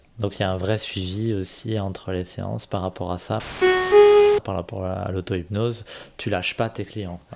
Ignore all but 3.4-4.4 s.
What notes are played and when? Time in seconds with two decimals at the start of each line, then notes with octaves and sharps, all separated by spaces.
3.62 F#4
3.92 G#4